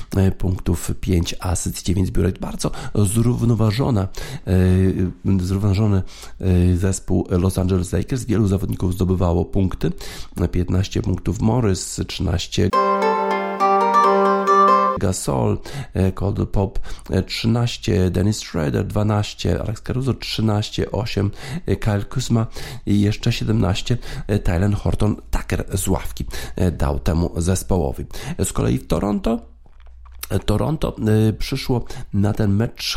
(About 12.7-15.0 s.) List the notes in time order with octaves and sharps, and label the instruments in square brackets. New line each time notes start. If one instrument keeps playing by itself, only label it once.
[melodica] G3 [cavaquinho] C5
[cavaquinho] A4
[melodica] G3
[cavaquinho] F4
[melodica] G3 [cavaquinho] G4
[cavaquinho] A#4
D5
[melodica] G3 [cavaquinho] C5
[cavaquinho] C5
[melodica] G3 [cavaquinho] D5
[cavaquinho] C5